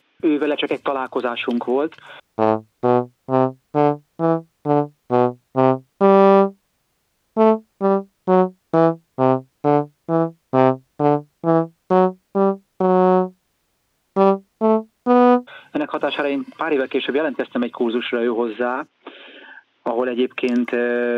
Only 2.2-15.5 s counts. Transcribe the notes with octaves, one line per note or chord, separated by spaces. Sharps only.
A2
B2
C3
D3
E3
D3
B2
C3
G3
A3
G3
F#3
E3
C3
D3
E3
C3
D3
E3
F#3
G3
F#3
G3
A3
B3